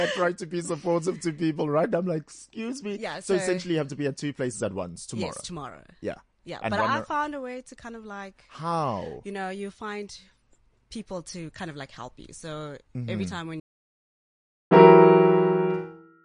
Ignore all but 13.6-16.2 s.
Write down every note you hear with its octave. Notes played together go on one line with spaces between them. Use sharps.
E3 F#3 E4 G4 A#4